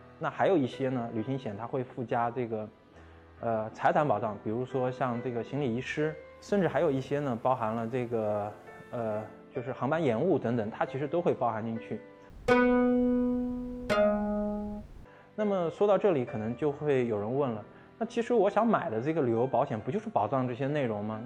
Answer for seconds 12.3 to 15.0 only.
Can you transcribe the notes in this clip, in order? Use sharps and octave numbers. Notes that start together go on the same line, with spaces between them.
B3 B4
G#3 F5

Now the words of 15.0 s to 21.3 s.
那么说到这里，可能就会有人问了，那其实我想买的这个旅游保险不就是保障这些内容吗？